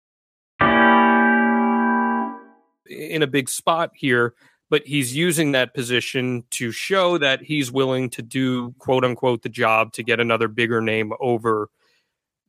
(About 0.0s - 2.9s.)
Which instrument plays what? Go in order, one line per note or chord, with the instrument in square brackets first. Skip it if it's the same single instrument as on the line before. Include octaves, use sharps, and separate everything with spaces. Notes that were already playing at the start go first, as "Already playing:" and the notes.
[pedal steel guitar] A#3 C#4 E4 G4 D5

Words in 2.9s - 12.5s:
in a big spot here, but he's using that position to show that he's willing to do quote unquote the job to get another bigger name over.